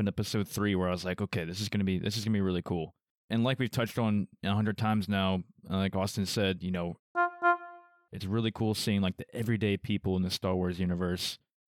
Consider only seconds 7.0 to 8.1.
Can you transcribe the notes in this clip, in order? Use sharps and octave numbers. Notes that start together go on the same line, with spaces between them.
F4
F4